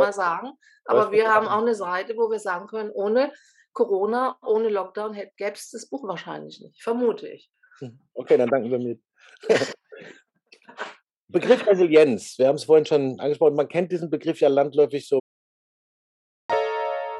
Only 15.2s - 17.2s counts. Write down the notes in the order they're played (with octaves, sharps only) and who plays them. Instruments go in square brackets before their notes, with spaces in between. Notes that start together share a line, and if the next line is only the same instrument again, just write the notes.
[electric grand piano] A4 C#5 D#5 F5 A#5